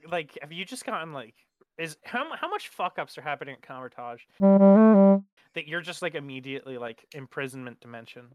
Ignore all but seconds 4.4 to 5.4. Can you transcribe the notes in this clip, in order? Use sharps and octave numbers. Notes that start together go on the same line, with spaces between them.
G3
G3
A3
G3